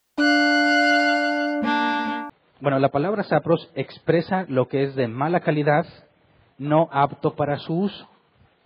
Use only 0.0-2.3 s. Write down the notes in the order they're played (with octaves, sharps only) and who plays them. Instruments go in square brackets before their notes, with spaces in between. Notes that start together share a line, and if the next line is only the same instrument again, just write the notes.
[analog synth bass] D4 [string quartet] F5 F#6
[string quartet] A#3 D4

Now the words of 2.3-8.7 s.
bueno, la palabra sapros expresa lo que es de mala calidad, no apto para su uso.